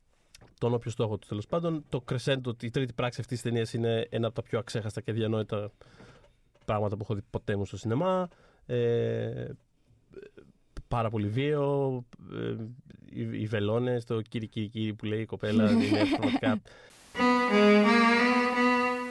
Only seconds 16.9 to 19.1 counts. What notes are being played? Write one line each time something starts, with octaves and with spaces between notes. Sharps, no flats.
B3
G#3
A#3
B3
B3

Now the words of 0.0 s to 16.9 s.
τον όποιο στόχο τους. Τέλος πάντων, το crescendo, η τρίτη πράξη αυτής της ταινίας είναι ένα από τα πιο αξέχαστα και διανόητα πράγματα που έχω δει ποτέ μου στο σινεμά. Ε, πάρα πολύ βίαιο. Ε, οι, οι βελόνες, το κύριε κύριε κύριε που λέει η κοπέλα είναι πραγματικά.